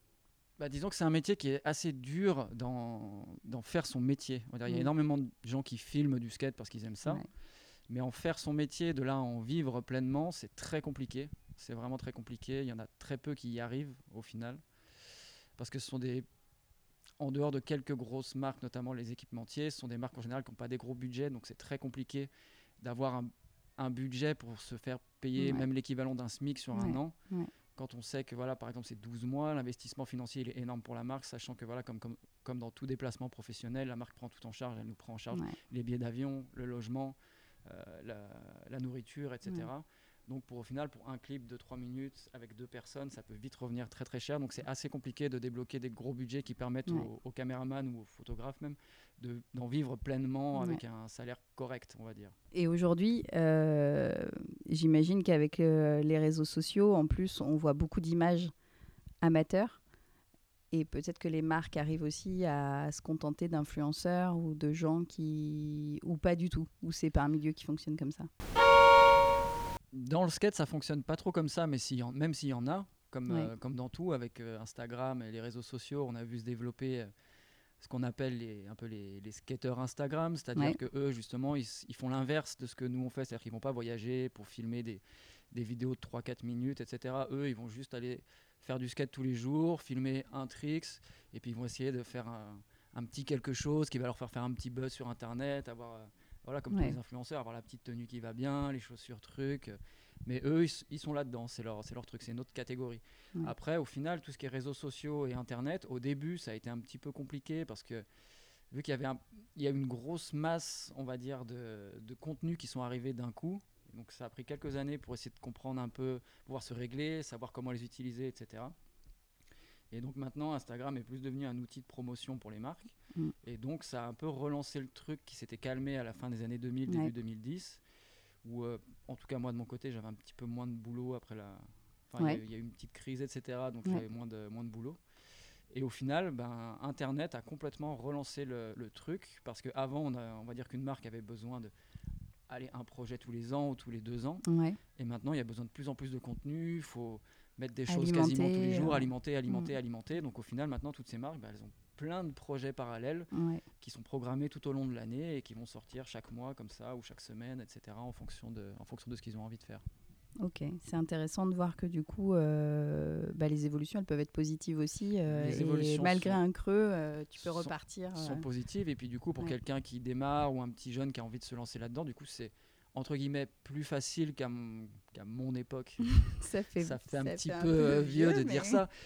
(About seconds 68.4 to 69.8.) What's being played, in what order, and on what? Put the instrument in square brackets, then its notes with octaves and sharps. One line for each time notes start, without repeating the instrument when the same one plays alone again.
[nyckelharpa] A#4 C#5